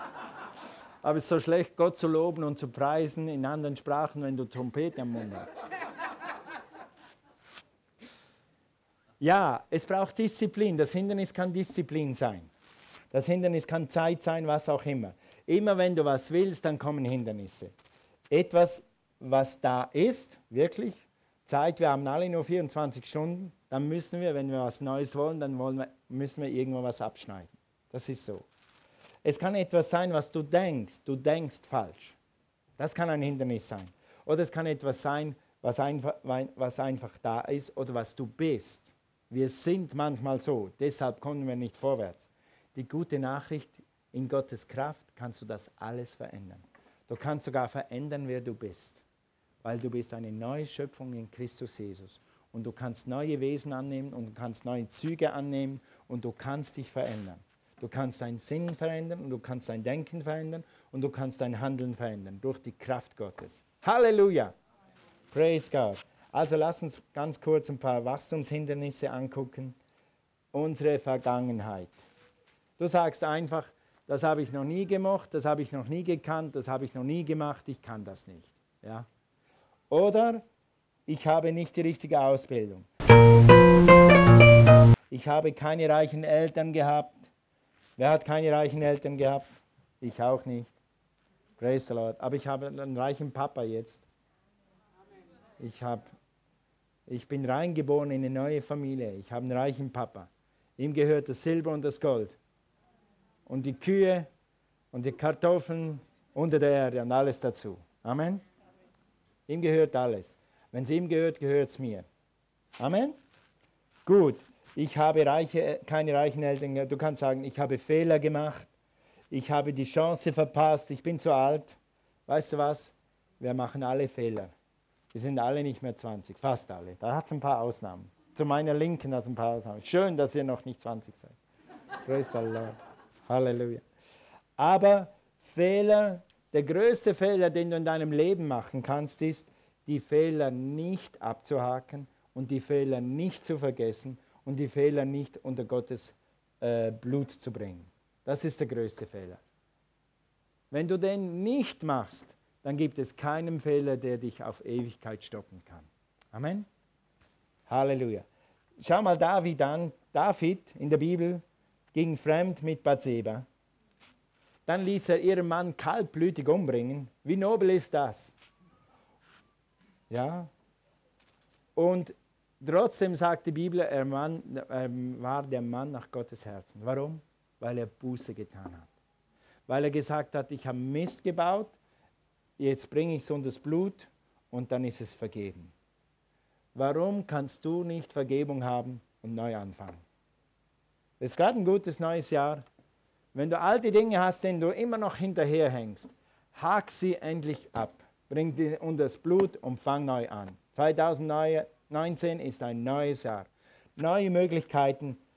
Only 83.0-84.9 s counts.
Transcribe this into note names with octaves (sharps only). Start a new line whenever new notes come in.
A#2 A#4
F3 B4
F3 C5
D5
C#5
A#2
D5
A#2 D#5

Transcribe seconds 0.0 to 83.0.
Aber es ist so schlecht, Gott zu loben und zu preisen in anderen Sprachen, wenn du Trompete am Mund hast. Ja, es braucht Disziplin. Das Hindernis kann Disziplin sein. Das Hindernis kann Zeit sein, was auch immer. Immer wenn du was willst, dann kommen Hindernisse. Etwas, was da ist, wirklich, Zeit, wir haben alle nur 24 Stunden, dann müssen wir, wenn wir was Neues wollen, dann wollen wir, müssen wir irgendwo was abschneiden. Das ist so. Es kann etwas sein, was du denkst. Du denkst falsch. Das kann ein Hindernis sein. Oder es kann etwas sein, was einfach, was einfach da ist oder was du bist. Wir sind manchmal so, deshalb kommen wir nicht vorwärts. Die gute Nachricht, in Gottes Kraft kannst du das alles verändern. Du kannst sogar verändern, wer du bist, weil du bist eine neue Schöpfung in Christus Jesus. Und du kannst neue Wesen annehmen und du kannst neue Züge annehmen und du kannst dich verändern. Du kannst deinen Sinn verändern und du kannst dein Denken verändern und du kannst dein Handeln verändern durch die Kraft Gottes. Halleluja! Praise God! Also lass uns ganz kurz ein paar Wachstumshindernisse angucken. Unsere Vergangenheit. Du sagst einfach, das habe ich noch nie gemocht, das habe ich noch nie gekannt, das habe ich noch nie gemacht, ich kann das nicht. Ja? Oder ich habe nicht die richtige Ausbildung.